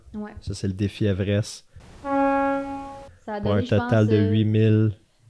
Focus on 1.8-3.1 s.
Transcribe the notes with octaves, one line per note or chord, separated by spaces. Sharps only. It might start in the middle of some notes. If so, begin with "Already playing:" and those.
C#4